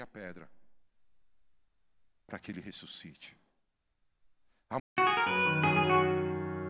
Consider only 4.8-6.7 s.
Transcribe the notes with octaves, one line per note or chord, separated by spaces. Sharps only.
F#4
G#4
A#4
F#2 B4
D#3
F#2 G#4
G#4
F#3
F#4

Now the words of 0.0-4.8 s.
a pedra para que ele ressuscite. Há